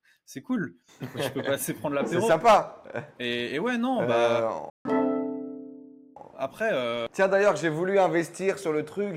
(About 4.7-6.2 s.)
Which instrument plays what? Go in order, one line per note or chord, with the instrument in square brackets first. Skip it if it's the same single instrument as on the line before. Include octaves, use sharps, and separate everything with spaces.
[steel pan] C4 D4 A4 E5